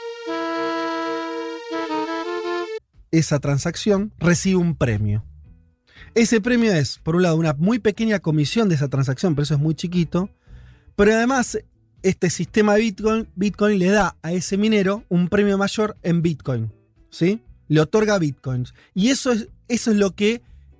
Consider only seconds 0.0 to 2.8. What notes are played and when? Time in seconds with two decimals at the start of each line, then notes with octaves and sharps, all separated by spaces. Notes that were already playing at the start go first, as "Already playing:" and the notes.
Already playing: A#4
0.26 E4
1.70 E4 A4
1.88 D#4
2.06 E4
2.25 F4
2.43 F4